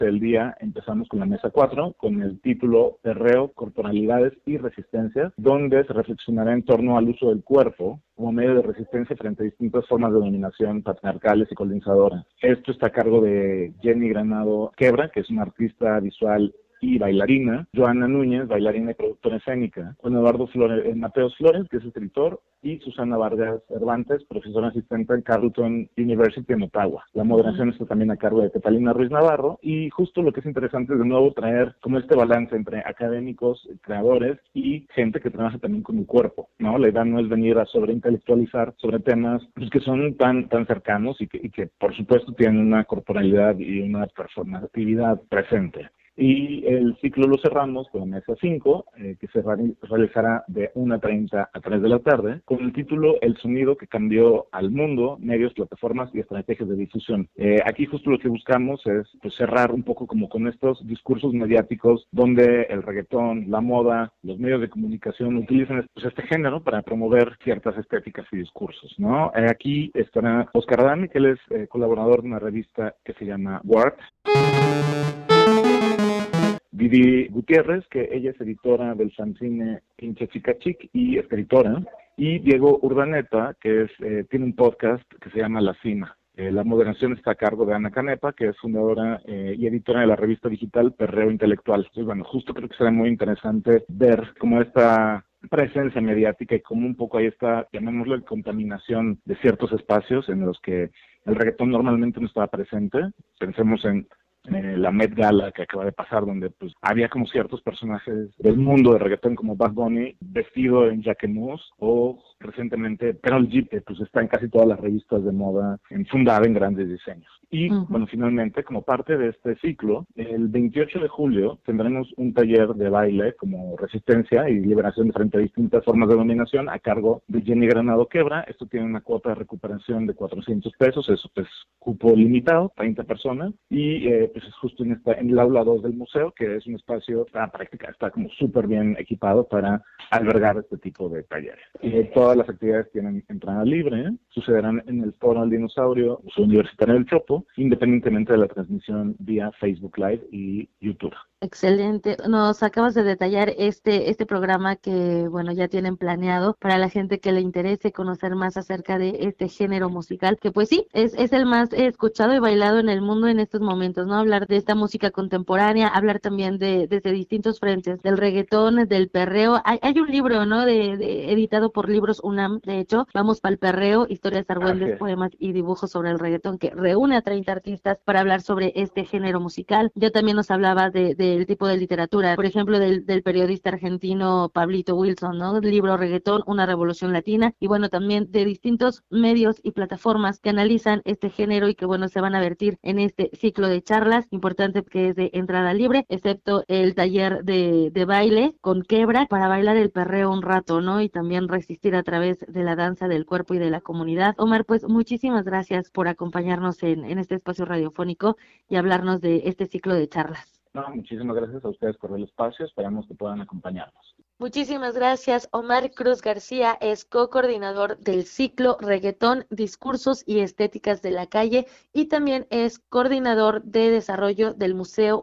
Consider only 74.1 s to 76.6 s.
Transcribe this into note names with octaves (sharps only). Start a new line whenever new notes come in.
G#4
C#3
D3
C#3
D3
E3 A4
A3
B3 G#4
A3
G#3
E3
G#3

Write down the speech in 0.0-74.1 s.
del día empezamos con la mesa 4 con el título Perreo, Corporalidades y Resistencias, donde se reflexionará en torno al uso del cuerpo como medio de resistencia frente a distintas formas de dominación patriarcales y colonizadoras. Esto está a cargo de Jenny Granado Quebra, que es una artista visual y bailarina, Joana Núñez, bailarina y productora escénica, con Eduardo Flores, eh, Mateos Flores, que es escritor, y Susana Vargas Cervantes, profesora asistente en Carleton University en Ottawa. La moderación está también a cargo de Catalina Ruiz Navarro y justo lo que es interesante es de nuevo traer como este balance entre académicos, creadores y gente que trabaja también con el cuerpo, ¿no? La idea no es venir a sobreintelectualizar sobre temas pues, que son tan, tan cercanos y que, y que por supuesto tienen una corporalidad y una performatividad presente. Y el ciclo lo cerramos con la mesa 5, eh, que se realizará de 1.30 a 3 de la tarde, con el título El sonido que cambió al mundo, medios, plataformas y estrategias de difusión. Eh, aquí justo lo que buscamos es pues, cerrar un poco como con estos discursos mediáticos donde el reggaetón, la moda, los medios de comunicación utilizan pues, este género para promover ciertas estéticas y discursos. ¿no? Eh, aquí estará Oscar Adami, que él es colaborador de una revista que se llama Wart,